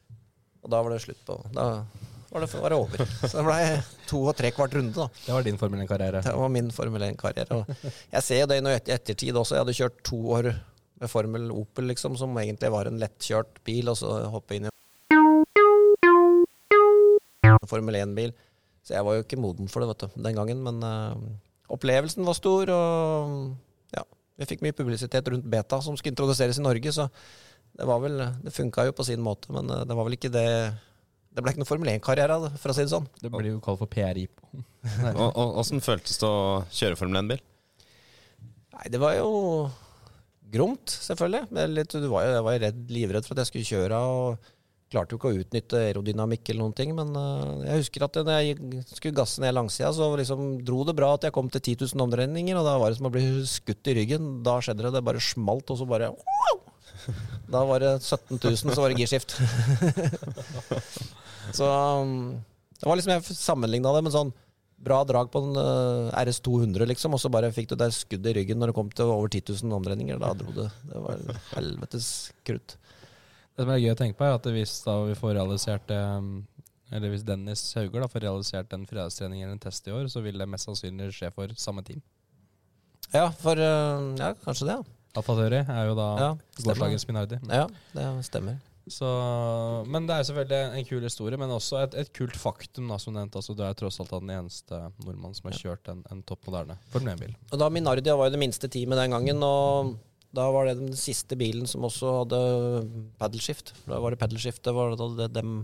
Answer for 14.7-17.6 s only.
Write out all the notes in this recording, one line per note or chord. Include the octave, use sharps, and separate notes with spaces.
D#4
G#4
F4
G#4
A2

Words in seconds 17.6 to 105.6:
en Formel 1-bil. Så jeg var jo ikke moden for det vet du, den gangen, men uh, opplevelsen var stor, og ja, vi fikk mye publisitet rundt Beta, som skulle introduseres i Norge, så det var vel Det funka jo på sin måte, men eh, det var vel ikke det Det ble ikke noen Formel 1-karriere for å si det sånn. Det blir jo kalt for PRI. Åssen føltes det å kjøre Formel 1-bil? Nei, det var jo gromt, selvfølgelig. Men litt, du var jo, jeg var jo redd, livredd for at jeg skulle kjøre og klarte jo ikke å utnytte aerodynamikk eller noen ting. Men øh, jeg husker at når jeg skulle gasse ned langsida, så liksom dro det bra at jeg kom til 10 000 omdreininger, og da var det som å bli skutt i ryggen. Da skjedde det, det bare smalt, og så bare wow! Da var det 17 000, så var det girskift. så um, det var liksom, jeg sammenligna det med sånn bra drag på en øh, RS200, liksom, og så bare fikk du der skudd i ryggen når det kom til over 10 000 omdreininger. Da dro det. Det var helvetes krutt. Det som er gøy å tenke på, er at hvis da vi får realisert det Eller hvis Dennis Hauger da får realisert en fredagstrening eller en test i år, så vil det mest sannsynlig skje for samme team. Ja, for øh, Ja, kanskje det. ja. Alfa er jo da Ja, gårsdagens Minardi. Ja, det stemmer. Så, men det er selvfølgelig en kul historie, men også et, et kult faktum. da, som nevnt, altså Du er tross alt den eneste nordmannen som har kjørt en, en topp moderne Formel 1-bil. Og da Minardia var jo det minste teamet den gangen, og da var det den siste bilen som også hadde paddleskift. Da var det paddleskift, det var da de